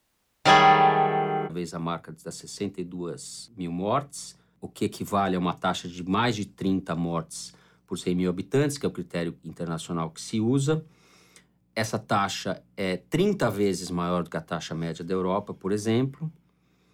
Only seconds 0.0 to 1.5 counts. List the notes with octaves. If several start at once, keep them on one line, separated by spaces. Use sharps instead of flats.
D#3 F#3 G3 A3 G#4